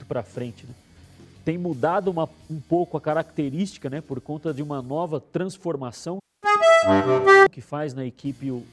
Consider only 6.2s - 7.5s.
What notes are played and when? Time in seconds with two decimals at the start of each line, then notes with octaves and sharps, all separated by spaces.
6.45 G#4
6.62 E5
6.85 G2
7.04 C3
7.26 G4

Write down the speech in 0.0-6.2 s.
para frente. Né? Tem mudado uma, um pouco a característica, né, por conta de uma nova transformação